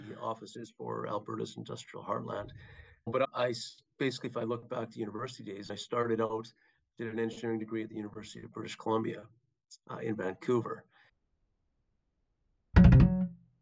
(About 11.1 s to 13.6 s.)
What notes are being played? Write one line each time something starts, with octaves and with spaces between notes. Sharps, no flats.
F#3
C#3
C3
F#3